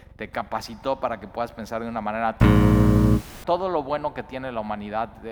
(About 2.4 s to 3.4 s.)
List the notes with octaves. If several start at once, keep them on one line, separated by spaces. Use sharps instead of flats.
A#1 G#2